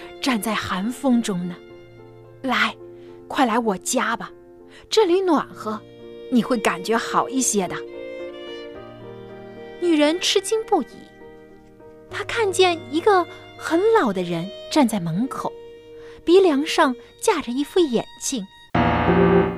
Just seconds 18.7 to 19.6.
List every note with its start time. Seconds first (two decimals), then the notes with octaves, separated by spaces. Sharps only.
18.75 A#1 E2 F5
19.08 F3 G4